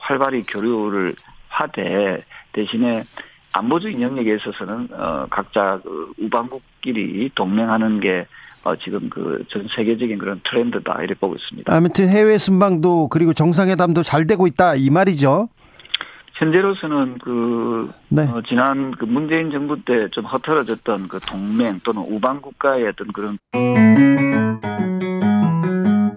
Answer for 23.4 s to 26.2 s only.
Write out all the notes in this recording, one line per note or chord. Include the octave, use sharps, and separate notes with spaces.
B2 B3
A2 A3
C#3 C#4
C#3 C#4
A2 A3
G#2 G#3
F#3
F#3
G#2 G#3
E3
F#3
G#2 G#3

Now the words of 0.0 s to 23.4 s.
활발히 교류를 하되 대신에 안보적인 영역에 있어서는 어, 각자 그 우방국끼리 동맹하는 게 어, 지금 그전 세계적인 그런 트렌드다 이렇게 보고 있습니다. 아무튼 해외 순방도 그리고 정상회담도 잘 되고 있다 이 말이죠. 현재로서는 그 네. 어, 지난 그 문재인 정부 때좀 허털어졌던 그 동맹 또는 우방 국가의 어떤 그런